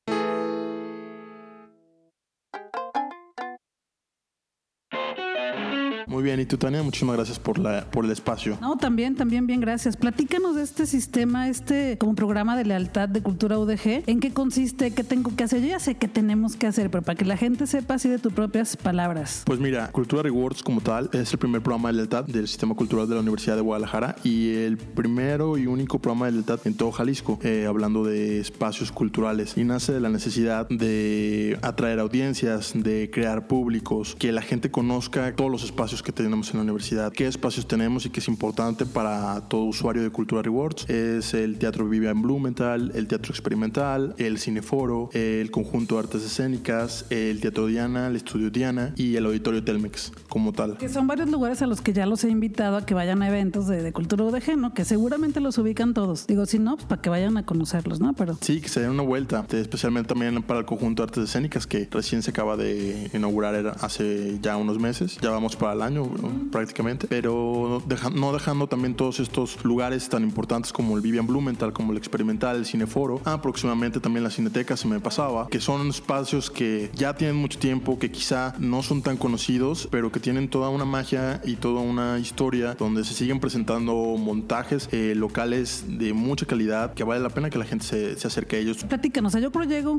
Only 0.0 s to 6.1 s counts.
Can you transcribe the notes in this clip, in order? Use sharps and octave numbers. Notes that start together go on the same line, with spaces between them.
E3 A3 G#4
G#3 G4
A#3 C5
C4 D4 G#5
F4
B3 F4
D#2 C5
F#4
B3 D#5
C3 G#3
C#4
A3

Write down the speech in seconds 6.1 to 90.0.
Muy bien, y tú, Tania, muchísimas gracias por, la, por el espacio. No, también, también bien, gracias. Platícanos de este sistema, este como programa de lealtad de Cultura UDG, ¿en qué consiste? ¿Qué tengo que hacer? Yo ya sé qué tenemos que hacer, pero para que la gente sepa así de tus propias palabras. Pues mira, Cultura Rewards como tal es el primer programa de lealtad del sistema cultural de la Universidad de Guadalajara y el primero y único programa de lealtad en todo Jalisco, eh, hablando de espacios culturales. Y nace de la necesidad de atraer audiencias, de crear públicos, que la gente conozca todos los espacios que tenemos en la universidad, qué espacios tenemos y qué es importante para todo usuario de Cultura Rewards. Es el Teatro Vivian Blumenthal, el Teatro Experimental, el Cineforo, el Conjunto de Artes Escénicas, el Teatro Diana, el Estudio Diana y el Auditorio Telmex como tal. Que son varios lugares a los que ya los he invitado a que vayan a eventos de, de Cultura UDG, ¿no? Que seguramente los ubican todos. Digo, si no, pues para que vayan a conocerlos, ¿no? Pero Sí, que se den una vuelta, especialmente también para el Conjunto de Artes Escénicas que recién se acaba de inaugurar hace ya unos meses. Ya vamos para el año prácticamente, pero deja- no dejando también todos estos lugares tan importantes como el Vivian Blumenthal, como el Experimental, el Cineforo, a Próximamente también la Cineteca se me pasaba, que son espacios que ya tienen mucho tiempo, que quizá no son tan conocidos, pero que tienen toda una magia y toda una historia donde se siguen presentando montajes eh, locales de mucha calidad que vale la pena que la gente se, se acerque a ellos. Platícanos, yo creo llego,